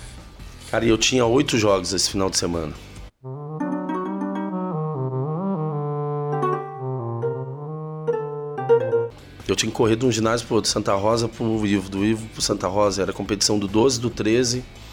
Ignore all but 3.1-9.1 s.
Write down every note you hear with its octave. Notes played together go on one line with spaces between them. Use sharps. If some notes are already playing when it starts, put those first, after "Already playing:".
C3
D3
D#3
F#3 D4
D4
D#4
F#4
G3 D#4
D4
D#4
F#3
D#3
C3
C3
D#3
G3
D#3
D3
G4
F#4
G4
C3
A#2
C3 A#4
C3
C3
D3
D#3
A#4
D3 A4
C3 G4
C3 A#4
A#2 C5
A#2 A#4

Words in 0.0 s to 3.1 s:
Cara, e eu tinha oito jogos esse final de semana.